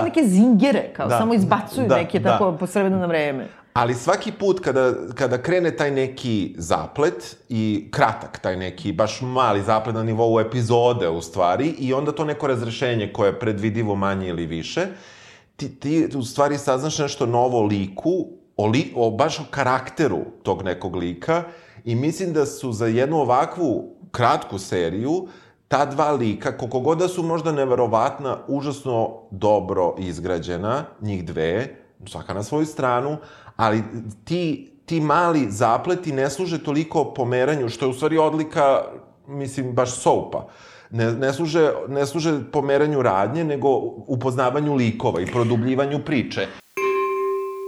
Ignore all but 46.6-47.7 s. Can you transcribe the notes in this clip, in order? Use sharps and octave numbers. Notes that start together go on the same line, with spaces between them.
G4 D7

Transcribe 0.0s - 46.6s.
neke zingere, kao Da. samo izbacuju Da, neke da. tako po srebrno na vreme. Ali svaki put kada, kada krene taj neki zaplet i kratak taj neki, baš mali zaplet na nivou epizode u stvari i onda to neko razrešenje koje je predvidivo manje ili više, ti, ti u stvari saznaš nešto novo liku, o, li, o baš o karakteru tog nekog lika i mislim da su za jednu ovakvu kratku seriju ta dva lika, koliko god da su možda neverovatna, užasno dobro izgrađena, njih dve, svaka na svoju stranu, ali ti, ti mali zapleti ne služe toliko pomeranju, što je u stvari odlika, mislim, baš soupa. Ne, ne, služe, ne služe pomeranju radnje, nego upoznavanju likova i produbljivanju priče.